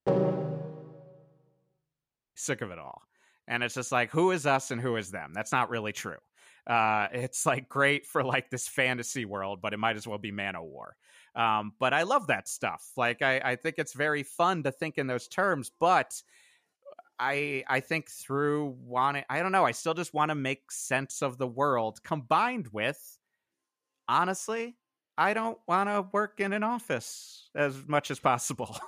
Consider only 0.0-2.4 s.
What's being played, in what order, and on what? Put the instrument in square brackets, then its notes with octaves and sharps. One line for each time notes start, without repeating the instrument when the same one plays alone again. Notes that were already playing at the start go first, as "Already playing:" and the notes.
[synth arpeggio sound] C3 D#3 F#3